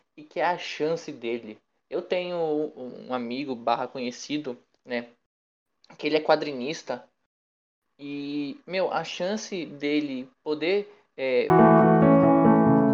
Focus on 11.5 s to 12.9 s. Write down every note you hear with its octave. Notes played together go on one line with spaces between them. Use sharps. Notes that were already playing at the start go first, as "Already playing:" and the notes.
Already playing: E3 F#4
A3
E3
C#4
E3
A3
C#3